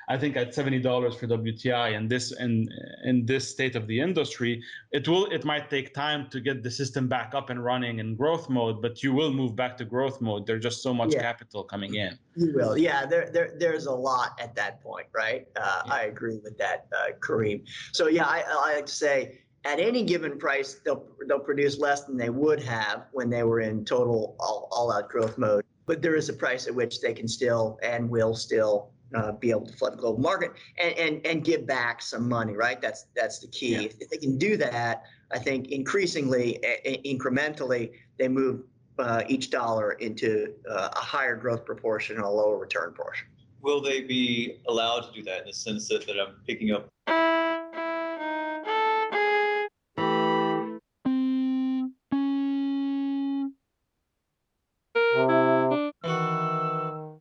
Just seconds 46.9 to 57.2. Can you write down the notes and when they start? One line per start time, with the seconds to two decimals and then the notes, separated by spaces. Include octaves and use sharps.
47.07 E4
47.73 E4
48.19 D#4
48.65 A4
49.12 G#4
49.98 E3 A3 G4 B5
51.06 C4
52.12 C#4
54.95 A#4
55.13 C3
55.29 E4
55.71 D4
56.04 D#3 E3 F#4 E6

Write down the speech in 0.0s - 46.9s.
I think at $70 for WTI and this in in this state of the industry, it will it might take time to get the system back up and running in growth mode, but you will move back to growth mode. There's just so much yeah. capital coming in. You will. Yeah, there, there there's a lot at that point, right? Uh, yeah. I agree with that, uh, Kareem. So yeah, I, I like to say at any given price, they'll they'll produce less than they would have when they were in total all, all out growth mode. But there is a price at which they can still and will still uh, be able to flood the global market and, and and give back some money, right? That's that's the key. Yeah. If, if, they can do that, I think increasingly, a- incrementally, they move uh, each dollar into uh, a higher growth proportion and a lower return portion will they be allowed to do that in the sense that, that I'm picking up